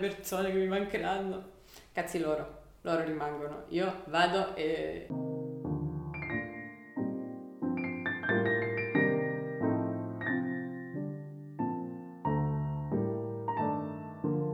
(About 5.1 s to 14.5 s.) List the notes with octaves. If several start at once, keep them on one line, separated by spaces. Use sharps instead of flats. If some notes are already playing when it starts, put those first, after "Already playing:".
Already playing: C3 D#3 A#3 D#4
D#2 D3 F3
D7
C7
A#2 A3 D4 F4 A#6
A#2 G3 C4 D#4
G2 F3 C4
D7
C7
A6
G6
A2 G3 A#3 F4 A6
A#6
C7
D7
C3 D#3 G3 A#3 A#6
A2 F3 A3 C4 D#4
A#6
C3 F3 C4 F4 A6
D3 G3 D4
A#2 F3 C4 A5
D2 D3 A3 A#5
A2 G3 A#3
A#5
G2 D#3 A3 D4 A5
D3 F3 A#3 F4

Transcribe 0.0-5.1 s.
persone che mi mancheranno. Cazzi loro, loro rimangono. Io vado e,